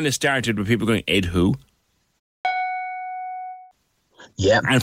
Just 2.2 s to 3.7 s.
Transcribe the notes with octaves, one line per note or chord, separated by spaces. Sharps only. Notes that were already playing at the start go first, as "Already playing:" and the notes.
F#5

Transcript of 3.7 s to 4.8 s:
Yeah, and